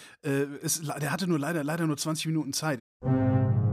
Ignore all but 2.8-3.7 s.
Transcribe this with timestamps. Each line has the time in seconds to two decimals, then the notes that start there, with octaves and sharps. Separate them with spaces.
3.04 A#1 G#2 C3 C4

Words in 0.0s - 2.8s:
Äh, es, der hatte nur leider, leider nur 20 Minuten Zeit.